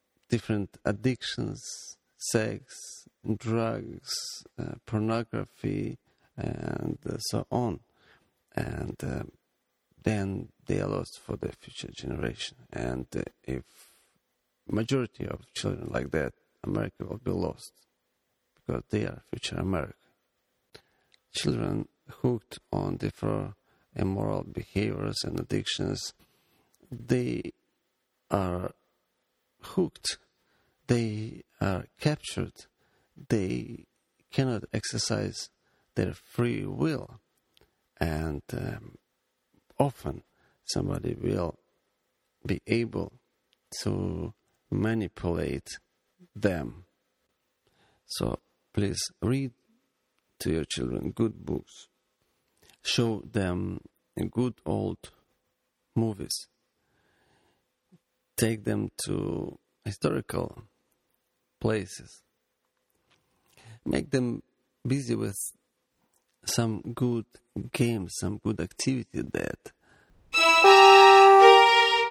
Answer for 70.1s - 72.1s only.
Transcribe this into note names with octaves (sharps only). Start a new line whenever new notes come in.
E4 E6
G4 G#5 A#5 E6
A#4